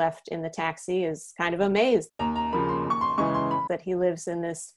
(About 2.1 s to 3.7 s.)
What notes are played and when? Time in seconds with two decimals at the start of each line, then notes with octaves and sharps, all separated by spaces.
2.19 D#2 A#5
2.36 A#5
2.53 C#3 F3 A#3 B5
2.69 C6
2.85 D#2
2.90 C#6
3.01 C6
3.18 C#3 E3 G#3 C#6
3.34 C6
3.51 B5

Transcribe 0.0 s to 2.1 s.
left in the taxi, is kind of amazed